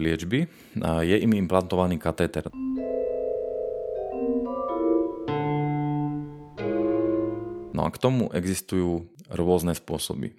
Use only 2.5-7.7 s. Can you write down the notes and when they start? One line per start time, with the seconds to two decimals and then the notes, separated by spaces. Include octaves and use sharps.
2.53 C4
2.75 G#4 A4 B4 C5 D#5 E5
3.95 G4 D#5 F5 F#5
4.10 B3 C4 A#4
4.45 C5 C#5 F5 B5 D6
4.68 E4 F4 G4 A4 A#4 C#5
5.28 D3
6.57 A2 G#3 A#3 F4 G#4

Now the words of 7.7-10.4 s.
No a k tomu existujú rôzne spôsoby.